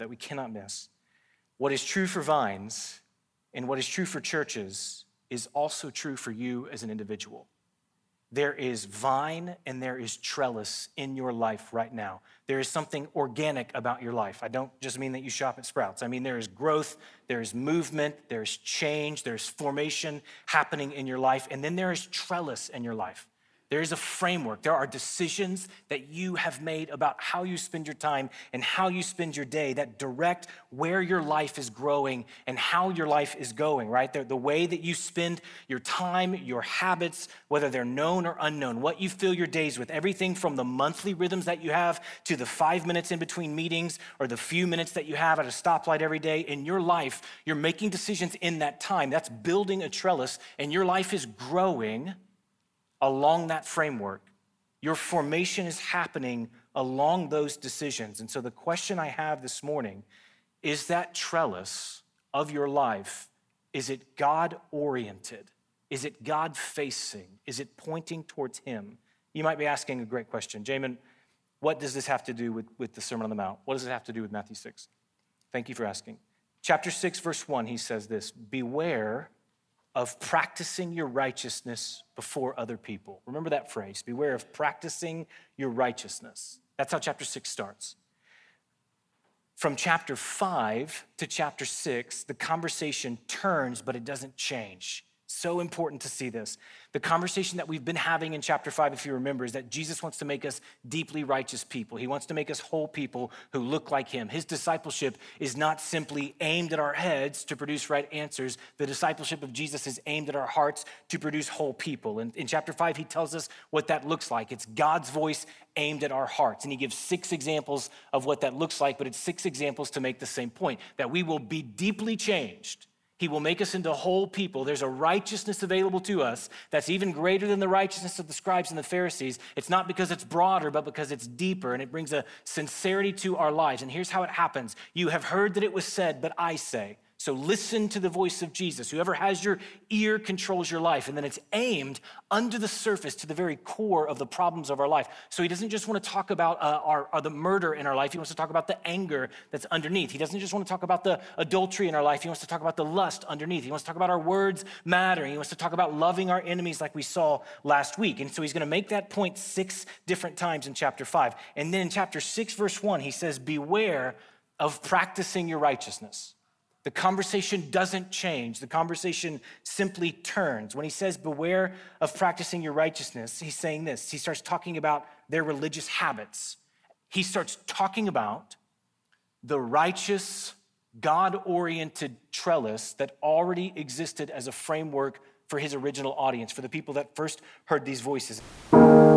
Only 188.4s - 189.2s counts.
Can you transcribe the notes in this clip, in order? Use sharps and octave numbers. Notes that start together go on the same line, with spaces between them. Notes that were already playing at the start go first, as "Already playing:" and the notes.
D#3 A#3 D#4 G#4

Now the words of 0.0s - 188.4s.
that we cannot miss. What is true for vines and what is true for churches is also true for you as an individual. There is vine and there is trellis in your life right now. There is something organic about your life. I don't just mean that you shop at Sprouts. I mean, there is growth, there is movement, there's change, there's formation happening in your life, and then there is trellis in your life. There is a framework. There are decisions that you have made about how you spend your time and how you spend your day that direct where your life is growing and how your life is going, right? The, the way that you spend your time, your habits, whether they're known or unknown, what you fill your days with, everything from the monthly rhythms that you have to the five minutes in between meetings or the few minutes that you have at a stoplight every day in your life, you're making decisions in that time. That's building a trellis, and your life is growing along that framework. Your formation is happening along those decisions. And so the question I have this morning is that trellis of your life, is it God oriented? Is it God facing? Is it pointing towards Him? You might be asking a great question. Jamin, what does this have to do with, with the Sermon on the Mount? What does it have to do with Matthew 6? Thank you for asking. Chapter 6, verse 1, he says this Beware of practicing your righteousness before other people. Remember that phrase beware of practicing your righteousness. That's how chapter 6 starts. From chapter 5 to chapter 6, the conversation turns, but it doesn't change. So important to see this. The conversation that we've been having in chapter five, if you remember, is that Jesus wants to make us deeply righteous people. He wants to make us whole people who look like him. His discipleship is not simply aimed at our heads to produce right answers. The discipleship of Jesus is aimed at our hearts to produce whole people. And in chapter five, he tells us what that looks like. It's God's voice aimed at our hearts. And he gives six examples of what that looks like, but it's six examples to make the same point that we will be deeply changed He will make us into whole people. There's a righteousness available to us that's even greater than the righteousness of the scribes and the Pharisees. It's not because it's broader, but because it's deeper and it brings a sincerity to our lives. And here's how it happens You have heard that it was said, but I say. So listen to the voice of Jesus. Whoever has your ear controls your life. And then it's aimed under the surface to the very core of the problems of our life. So he doesn't just want to talk about uh, our, our, the murder in our life. He wants to talk about the anger that's underneath. He doesn't just want to talk about the adultery in our life. He wants to talk about the lust underneath. He wants to talk about our words mattering. He wants to talk about loving our enemies like we saw last week. And so he's going to make that point six different times in chapter five. And then in chapter six, verse one, he says, beware of practicing your righteousness. The conversation doesn't change. The conversation simply turns. When he says, Beware of practicing your righteousness, he's saying this. He starts talking about their religious habits. He starts talking about the righteous, God oriented trellis that already existed as a framework for his original audience, for the people that first heard these voices.